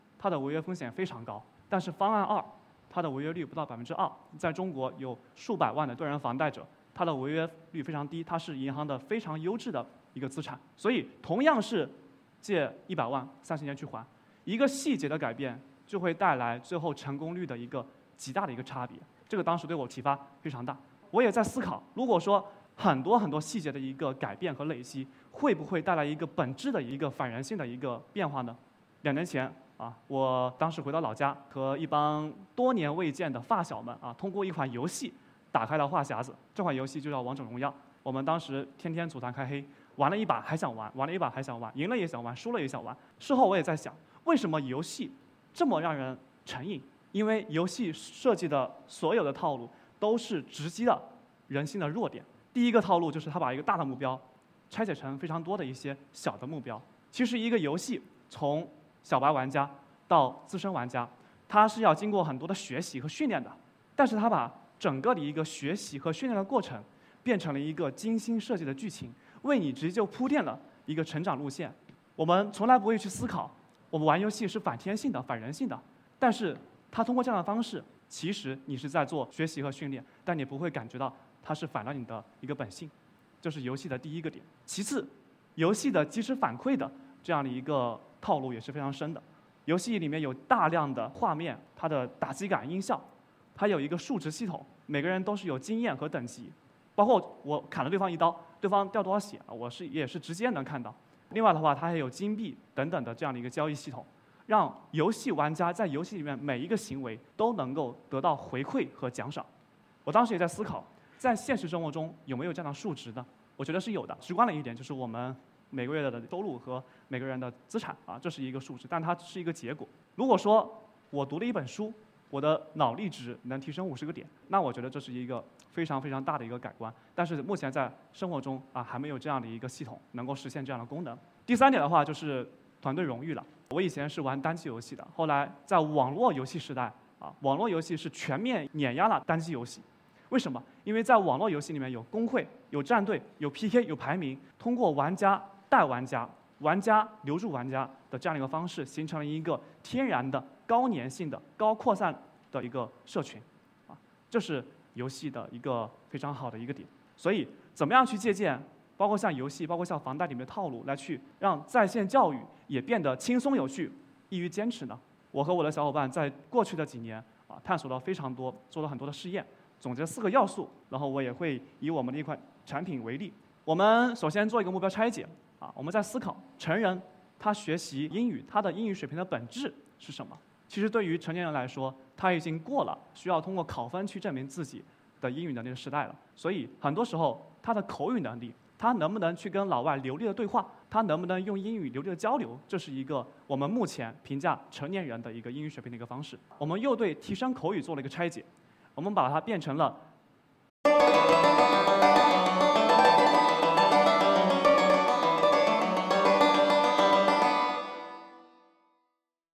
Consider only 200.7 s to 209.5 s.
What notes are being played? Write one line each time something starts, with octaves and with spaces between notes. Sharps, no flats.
D4 D5
B3 C#5
B4
E3 C#5
E3 E5
D4 D5
B3
G3
G3
D4 F#5
B3 A5
F#3
F#3
D4
A3
E3 A5
G5
E3 A5
D4 B5
A5
B3 B5
E3
E3
G3 A5
D4 F#5
D4 E5
G3
F#3
C#4
C#4 D5
F#3 C#5
D4 D5
B3
E3
E3
D5
D4 C#5
A3
F#3
F#3
G3 C#5
D4 B4
D4
G3
D4
B3
G3 E4
G3
D4
B3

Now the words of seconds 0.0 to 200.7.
它的违约风险非常高，但是方案二，它的违约率不到百分之二。在中国有数百万的个人房贷者。它的违约率非常低，它是银行的非常优质的一个资产，所以同样是借一百万三十年去还，一个细节的改变就会带来最后成功率的一个极大的一个差别。这个当时对我启发非常大。我也在思考，如果说很多很多细节的一个改变和累积，会不会带来一个本质的一个反人性的一个变化呢？两年前啊，我当时回到老家，和一帮多年未见的发小们啊，通过一款游戏。打开了话匣子，这款游戏就叫《王者荣耀》。我们当时天天组团开黑，玩了一把还想玩，玩了一把还想玩，赢了也想玩，输了也想玩。事后我也在想，为什么游戏这么让人成瘾？因为游戏设计的所有的套路都是直击了人性的弱点。第一个套路就是他把一个大的目标拆解成非常多的一些小的目标。其实一个游戏从小白玩家到资深玩家，他是要经过很多的学习和训练的。但是他把整个的一个学习和训练的过程变成了一个精心设计的剧情，为你直接就铺垫了一个成长路线。我们从来不会去思考，我们玩游戏是反天性的、反人性的。但是它通过这样的方式，其实你是在做学习和训练，但你不会感觉到它是反了你的一个本性。这是游戏的第一个点。其次，游戏的及时反馈的这样的一个套路也是非常深的。游戏里面有大量的画面，它的打击感、音效，它有一个数值系统，每个人都是有经验和等级。包括我砍了对方一刀，对方掉多少血啊，我是也是直接能看到。另外的话，它还有金币等等的这样的一个交易系统，让游戏玩家在游戏里面每一个行为都能够得到回馈和奖赏。我当时也在思考，在现实生活中有没有这样的数值呢？我觉得是有的。直观的一点就是我们每个月的收入和每个人的资产啊，这是一个数值，但它是一个结果。如果说我读了一本书，我的脑力值能提升五十个点，那我觉得这是一个非常非常大的一个改观。但是目前在生活中啊，还没有这样的一个系统能够实现这样的功能。第三点的话就是团队荣誉了。我以前是玩单机游戏的，后来在网络游戏时代啊，网络游戏是全面碾压了单机游戏。为什么？因为在网络游戏里面有工会、有战队、有 PK、有排名，通过玩家带玩家、玩家留住玩家的这样一个方式，形成了一个天然的高粘性的、高扩散的一个社群，啊，这是游戏的一个非常好的一个点。所以，怎么样去借鉴，包括像游戏、包括像房贷里面的套路，来去让在线教育也变得轻松有趣、易于坚持呢？我和我的小伙伴在过去的几年啊，探索了非常多，做了很多的试验。总结四个要素，然后我也会以我们的一款产品为例。我们首先做一个目标拆解，啊，我们在思考成人他学习英语，他的英语水平的本质是什么？其实对于成年人来说，他已经过了需要通过考分去证明自己的英语能力的时代了。所以很多时候，他的口语能力，他能不能去跟老外流利的对话，他能不能用英语流利的交流，这是一个我们目前评价成年人的一个英语水平的一个方式。我们又对提升口语做了一个拆解。我们把它变成了